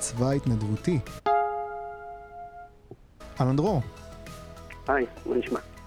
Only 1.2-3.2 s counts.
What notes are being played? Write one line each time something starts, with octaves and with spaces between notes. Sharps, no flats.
G#4 F5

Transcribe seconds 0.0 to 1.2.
צבא התנדבותי.